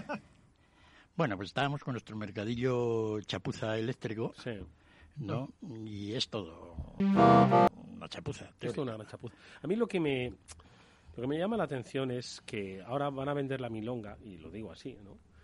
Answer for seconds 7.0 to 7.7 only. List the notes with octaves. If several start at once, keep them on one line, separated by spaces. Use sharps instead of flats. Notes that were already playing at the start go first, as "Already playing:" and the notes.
Already playing: G3
E2 C3 E3 A#3
A#2 F3 A#3